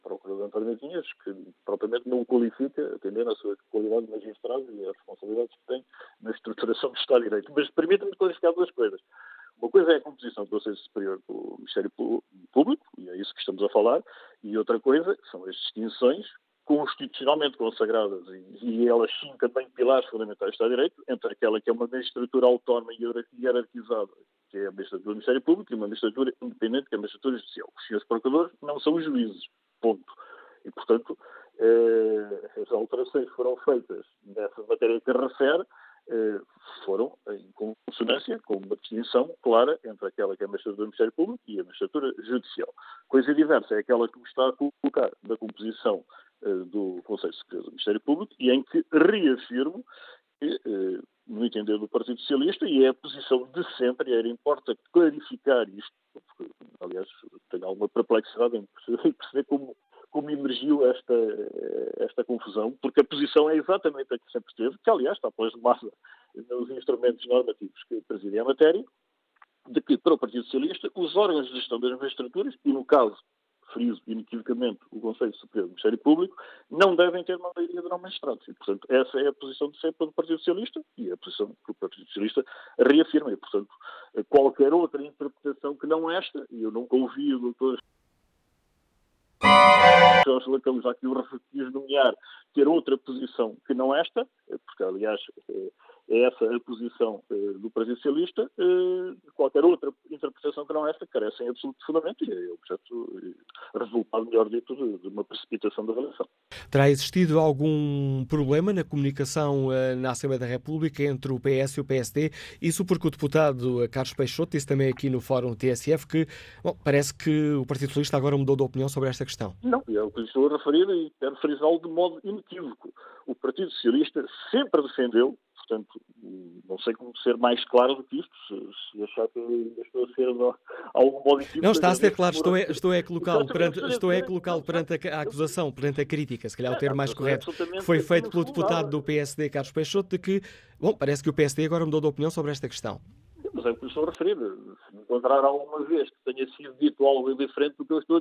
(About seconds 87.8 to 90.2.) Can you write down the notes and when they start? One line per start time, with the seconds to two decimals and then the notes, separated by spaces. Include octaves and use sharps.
89.42 D5 F#5 B5 C6 D6 D#6
89.79 B4 C5 D5 F#5 G5 A5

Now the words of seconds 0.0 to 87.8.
Procurador António Martins, que propriamente não o qualifica, atendendo à sua qualidade de magistrado e às responsabilidades que tem na estruturação do Estado de Direito. Mas permita-me clarificar duas coisas. Uma coisa é a composição do Conselho Superior do Ministério Público, e é isso que estamos a falar, e outra coisa são as distinções constitucionalmente consagradas e, e, elas sim também pilares fundamentais do Estado de Direito, entre aquela que é uma magistratura autónoma e hierarquizada, que é a magistratura do Ministério Público, e uma magistratura independente, que é a magistratura judicial. Os senhores procuradores não são juízes, ponto. E, portanto, eh, as alterações que foram feitas nessa matéria que refere eh, foram em consonância com uma distinção clara entre aquela que é a magistratura do Ministério Público e a magistratura judicial. Coisa diversa é aquela que me está a colocar na composição eh, do Conselho Superior do Ministério Público e em que reafirmo que, eh, no entender do Partido Socialista, e é a posição de sempre, era importa clarificar isto, porque, aliás, tenho alguma perplexidade em perceber como, como emergiu esta, esta confusão, porque a posição é exatamente a que sempre teve, que aliás está plasmada nos instrumentos normativos que presidem a matéria, de que, para o Partido Socialista, os órgãos de gestão das magistraturas, e no caso friso inequivocamente o Conselho Superior do Ministério Público, não devem ter uma maioria de não magistrados. E, portanto, essa é a posição de sempre do Partido Socialista e é a posição que o Partido Socialista reafirma. E, portanto, qualquer outra interpretação que não esta, e eu nunca ouvi o Dr.